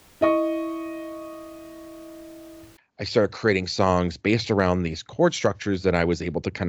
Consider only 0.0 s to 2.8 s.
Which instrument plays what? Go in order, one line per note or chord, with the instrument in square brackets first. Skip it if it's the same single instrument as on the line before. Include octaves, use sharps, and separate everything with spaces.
[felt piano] E4 D#5 C#6